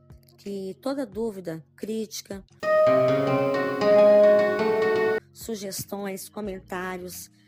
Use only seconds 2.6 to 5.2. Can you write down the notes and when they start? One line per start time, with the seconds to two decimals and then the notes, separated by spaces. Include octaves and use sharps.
2.63 D#5
2.87 C3
3.08 C#3
3.27 C4
3.54 F#4
3.81 G#3
3.98 G#5
4.23 F#4
4.39 F#4
4.59 A3
4.82 F#4
4.95 F#4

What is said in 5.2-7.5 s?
sugestões, comentários,